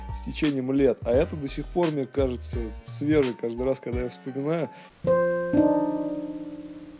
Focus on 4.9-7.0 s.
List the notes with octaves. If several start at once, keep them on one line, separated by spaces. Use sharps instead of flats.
F3 C5
D4 D#4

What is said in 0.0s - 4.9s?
с течением лет, а это до сих пор мне кажется свежей каждый раз, когда я вспоминаю.